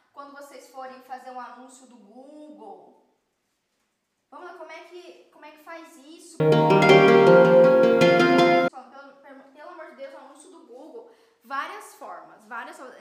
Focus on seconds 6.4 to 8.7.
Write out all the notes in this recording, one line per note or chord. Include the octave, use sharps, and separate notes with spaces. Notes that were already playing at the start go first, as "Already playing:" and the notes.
Already playing: D#3 C#4
A#3
G3
F5
C#4 G4 G5
A#3
F3
F3
C#4
A#3
F3 F4 F5
C4 F4 F5
C4 F4 F5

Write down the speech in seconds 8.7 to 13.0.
Pelo, pelo, amor de Deus, anúncio do Google. Várias formas, várias formas.